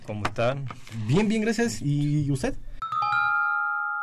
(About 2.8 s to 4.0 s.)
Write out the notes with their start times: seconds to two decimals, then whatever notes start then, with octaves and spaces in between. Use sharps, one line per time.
2.82 E6
2.92 D#6
3.02 G#5
3.12 F6